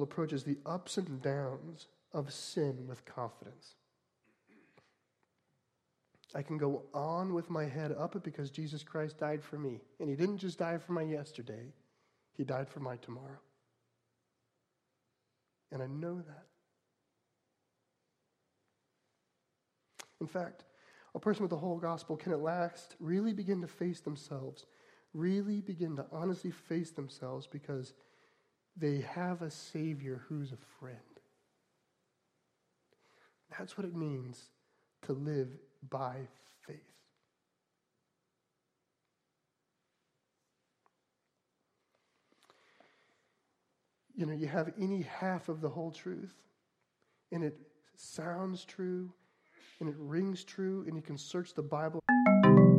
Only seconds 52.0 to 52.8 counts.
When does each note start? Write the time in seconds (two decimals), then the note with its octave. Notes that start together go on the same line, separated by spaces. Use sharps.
52.09 B3
52.26 G3
52.43 C3 D#3 G3 B3 D#4 G4
52.57 F3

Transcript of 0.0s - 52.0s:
approaches the ups and downs of sin with confidence. I can go on with my head up because Jesus Christ died for me. And He didn't just die for my yesterday, He died for my tomorrow. And I know that. In fact, a person with the whole gospel can at last really begin to face themselves, really begin to honestly face themselves because they have a Savior who's a friend. That's what it means to live by faith. You know, you have any half of the whole truth, and it sounds true, and it rings true, and you can search the Bible